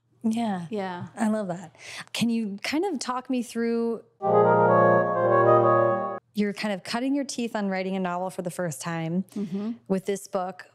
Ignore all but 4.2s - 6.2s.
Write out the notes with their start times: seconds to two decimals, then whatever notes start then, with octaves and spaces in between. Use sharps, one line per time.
4.22 A#2 F3 G#3 G4
4.33 G#4
4.45 A#4
4.58 A#4
4.69 C#5
5.15 A#2 G3 C5
5.30 C#5
5.47 D#5
5.62 C#5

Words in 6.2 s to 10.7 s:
you're kind of cutting your teeth on writing a novel for the first time with this book.